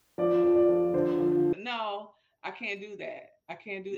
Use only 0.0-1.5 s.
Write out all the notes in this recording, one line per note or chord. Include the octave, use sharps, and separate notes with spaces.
F3 D5
F2
D5
F3
D3 C5
F3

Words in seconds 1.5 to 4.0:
No, I can't do that. I can't do.